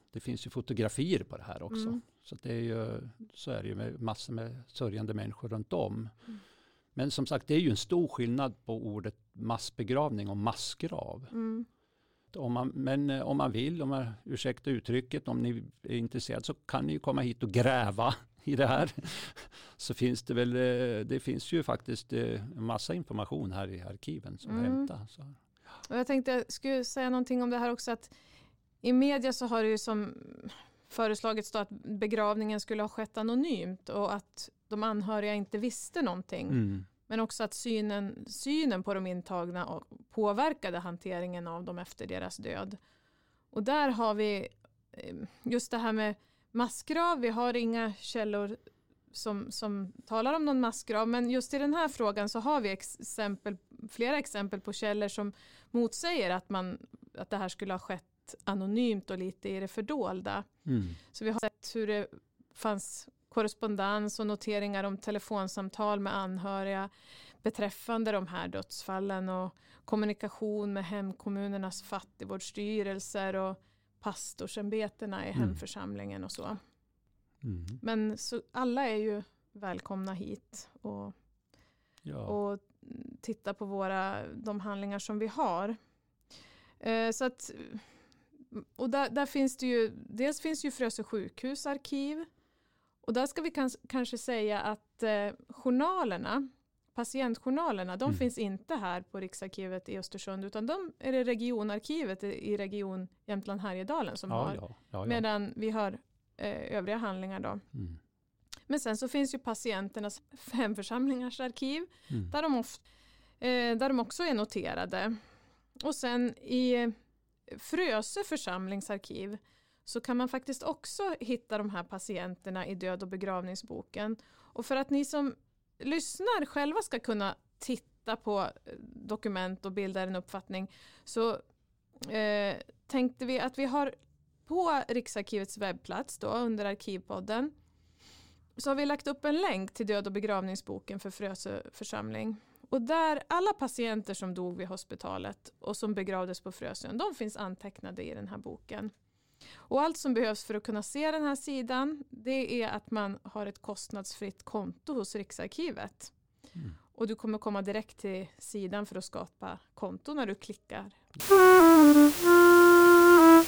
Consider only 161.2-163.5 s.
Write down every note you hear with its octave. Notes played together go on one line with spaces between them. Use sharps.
G4
F#4
E4
D#4
D4
D4
F4
E4